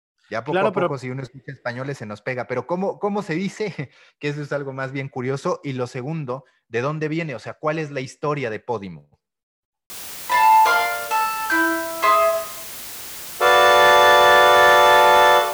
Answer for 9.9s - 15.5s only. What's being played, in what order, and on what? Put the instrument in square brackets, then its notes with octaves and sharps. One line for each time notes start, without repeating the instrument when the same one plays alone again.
[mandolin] F5 A5 B5
A#4 D5 F5 C6
A4
E4 G6
G#4 E5 C6
[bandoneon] F#4 A4 B4 D5 F5 A5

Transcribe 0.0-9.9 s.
Ya poco a poco, si uno escucha español, se nos pega. Pero ¿cómo, ¿cómo se dice? Que eso es algo más bien curioso. Y lo segundo, ¿de dónde viene? O sea, ¿cuál es la historia de Podimo?